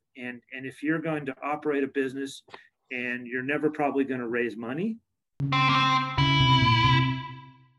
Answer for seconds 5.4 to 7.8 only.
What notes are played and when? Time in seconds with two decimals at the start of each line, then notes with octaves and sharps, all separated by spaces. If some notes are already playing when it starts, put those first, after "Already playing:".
Already playing: C#3
5.52 C4
5.69 A#3
5.75 C4
6.18 C#3 E4
6.40 C3
6.62 A#2
6.84 C3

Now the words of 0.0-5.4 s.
And and if you're going to operate a business and you're never probably going to raise money,